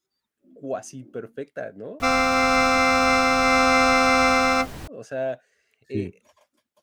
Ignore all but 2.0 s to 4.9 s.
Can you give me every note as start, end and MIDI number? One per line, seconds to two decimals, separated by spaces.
2.02 4.61 60
2.02 4.61 77
2.02 4.61 86
2.02 4.61 88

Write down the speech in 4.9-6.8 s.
O sea, eh,